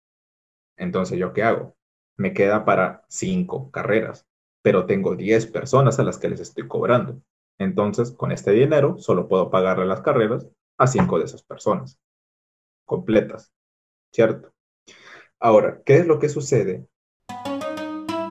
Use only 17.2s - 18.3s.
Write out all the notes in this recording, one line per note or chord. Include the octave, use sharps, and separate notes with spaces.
B3
C#4
D#4
D#4
E4